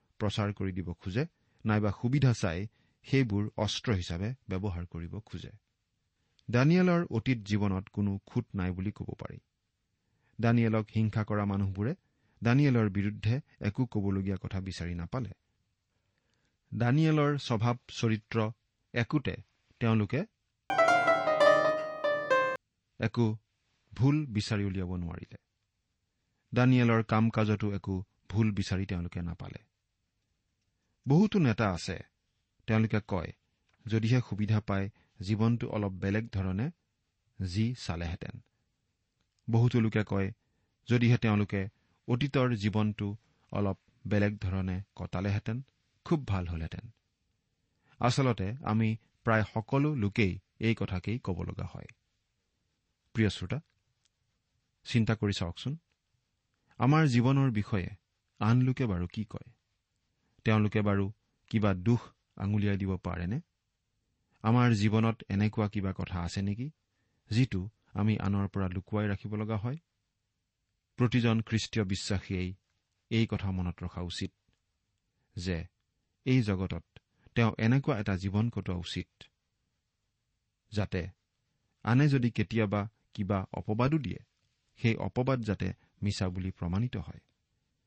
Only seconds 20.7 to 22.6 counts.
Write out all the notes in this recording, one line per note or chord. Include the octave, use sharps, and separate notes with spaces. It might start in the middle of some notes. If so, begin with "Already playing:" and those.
Already playing: F#5 G5
E5
F5
E5
D#5
D5
D#5
D#5
D5
C5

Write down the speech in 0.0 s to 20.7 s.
প্ৰচাৰ কৰি দিব খোজে নাইবা সুবিধা চাই সেইবোৰ অস্ত্ৰ হিচাপে ব্যৱহাৰ কৰিব খোজে। দানিয়েলৰ অতীত জীৱনত কোনো খুট নাই বুলি ক'ব পাৰি। দানিয়েলক হিংসা কৰা মানুহবোৰে দানিয়েলৰ বিৰুদ্ধে একো কবলগীয়া কথা বিচাৰি নাপালে। দানিয়েলৰ স্বভাৱ চৰিত্ৰ একোতে তেওঁলোকে